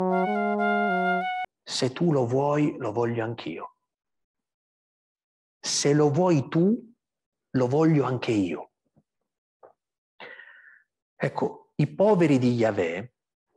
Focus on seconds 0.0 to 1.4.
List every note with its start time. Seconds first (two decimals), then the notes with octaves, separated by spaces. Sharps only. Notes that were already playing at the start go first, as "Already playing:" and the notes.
Already playing: F#3
0.10 F5
0.23 G#3 F#5
0.35 F5
0.58 F5
0.90 F#3
1.21 F#5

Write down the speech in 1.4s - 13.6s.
se tu lo vuoi, lo voglio anch'io. Se lo vuoi tu, lo voglio anche io. Ecco, i poveri di Yahweh,